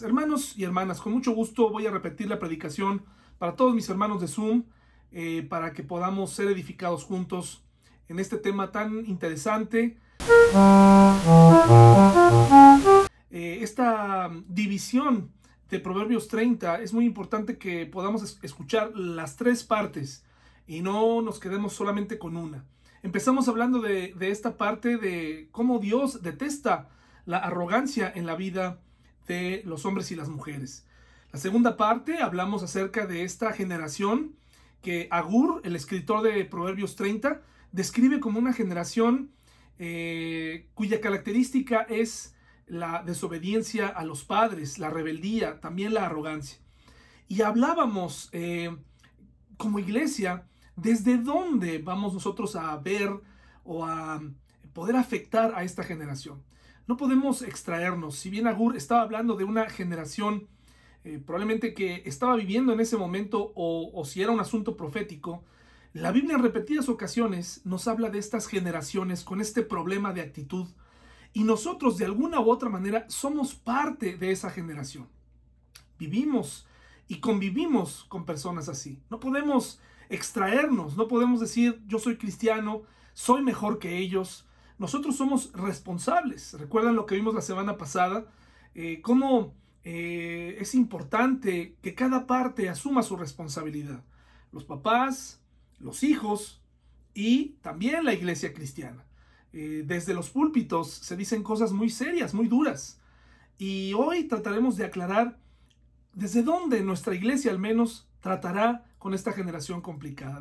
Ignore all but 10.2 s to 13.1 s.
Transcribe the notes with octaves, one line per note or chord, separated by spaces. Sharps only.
A#4
G3
E3
E4
A#2
G3
F4
A#2
C#4
G4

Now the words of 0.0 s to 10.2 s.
Hermanos y hermanas, con mucho gusto voy a repetir la predicación para todos mis hermanos de Zoom, eh, para que podamos ser edificados juntos en este tema tan interesante.